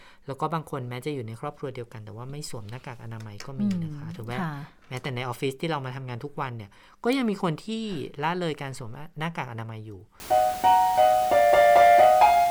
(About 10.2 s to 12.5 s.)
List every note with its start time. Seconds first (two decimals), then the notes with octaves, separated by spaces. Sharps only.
10.30 D#5 F#5
10.64 F#5 A#5
10.97 D#5 F#5
11.31 D5 F5
11.53 D5 F5
11.76 D5 F5
11.98 D#5 F#5
12.21 F5 G#5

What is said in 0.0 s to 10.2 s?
แล้วก็บางคนแม้จะอยู่ในครอบครัวเดียวกัน แต่ว่าไม่สวมหน้ากากอนามัยก็มีนะคะถึงแม้ค่ะแม้แต่ในออฟฟิศที่เรามาทำงานทุกวันเนี่ยก็ยังมีคนที่ละเลยการสวมหน้ากากอนามัยอยู่